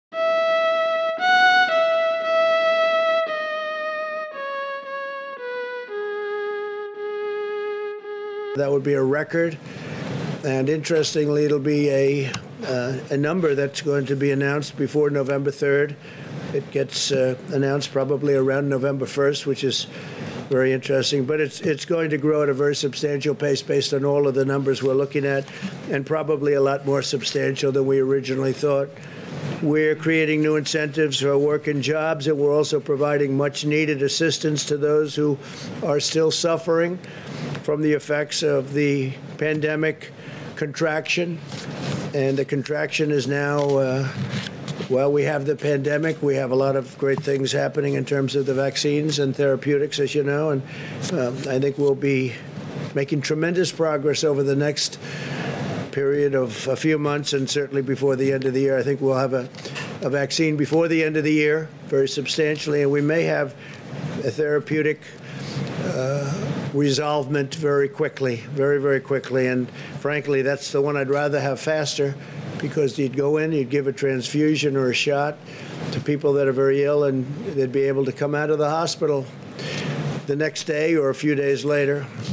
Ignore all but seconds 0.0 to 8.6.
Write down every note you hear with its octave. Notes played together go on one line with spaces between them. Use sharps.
E5
F#5
E5
E5
D#5
C#5
C#5
B4
G#4
G#4
G#4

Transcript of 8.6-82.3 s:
That would be a record. And interestingly, it'll be a, uh, a number that's going to be announced before November 3rd. It gets uh, announced probably around November 1st, which is very interesting. But it's it's going to grow at a very substantial pace based on all of the numbers we're looking at, and probably a lot more substantial than we originally thought. We're creating new incentives for work and jobs, and we're also providing much needed assistance to those who are still suffering from the effects of the pandemic contraction. And the contraction is now, uh, well, we have the pandemic. We have a lot of great things happening in terms of the vaccines and therapeutics, as you know. And um, I think we'll be making tremendous progress over the next period of a few months and certainly before the end of the year. I think we'll have a, a vaccine before the end of the year, very substantially, and we may have a therapeutic uh, resolvement very quickly, very, very quickly. And frankly, that's the one I'd rather have faster because you'd go in, you'd give a transfusion or a shot to people that are very ill, and they'd be able to come out of the hospital the next day or a few days later.